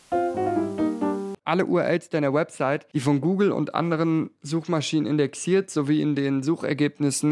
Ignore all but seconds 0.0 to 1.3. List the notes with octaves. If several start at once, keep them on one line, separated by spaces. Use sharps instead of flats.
C4 F4
G#2 F#4
F4
G3 E4
A#3 D#4
G3 D4